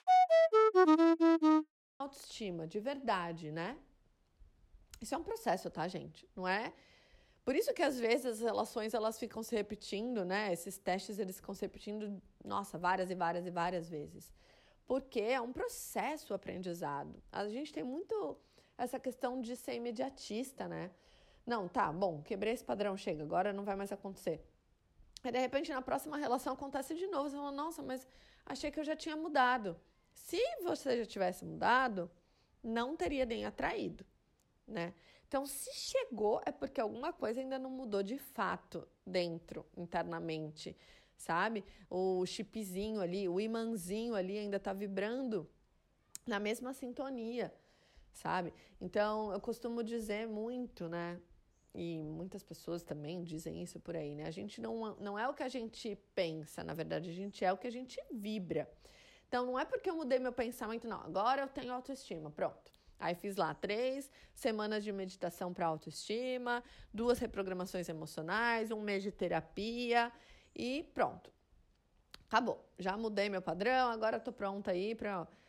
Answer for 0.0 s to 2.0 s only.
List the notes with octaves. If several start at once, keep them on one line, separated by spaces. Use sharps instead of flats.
F#5
E5
A4
F#4
D#4
E4
E4
D#4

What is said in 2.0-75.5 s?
autoestima de verdade, né? Isso é um processo, tá, gente? Não é? Por isso que às vezes as relações elas ficam se repetindo, né? Esses testes eles ficam se repetindo, nossa, várias e várias e várias vezes porque é um processo aprendizado. A gente tem muito essa questão de ser imediatista, né? Não, tá, bom, quebrei esse padrão, chega, agora não vai mais acontecer. E de repente na próxima relação acontece de novo, você fala, nossa, mas achei que eu já tinha mudado. Se você já tivesse mudado, não teria nem atraído, né? Então, se chegou, é porque alguma coisa ainda não mudou de fato dentro, internamente sabe? O chipzinho ali, o imãzinho ali ainda está vibrando na mesma sintonia, sabe? Então, eu costumo dizer muito, né? E muitas pessoas também dizem isso por aí, né? A gente não, não é o que a gente pensa, na verdade, a gente é o que a gente vibra. Então, não é porque eu mudei meu pensamento, não. Agora eu tenho autoestima, pronto. Aí fiz lá três semanas de meditação para autoestima, duas reprogramações emocionais, um mês de terapia e pronto. Acabou. Já mudei meu padrão, agora estou pronta aí para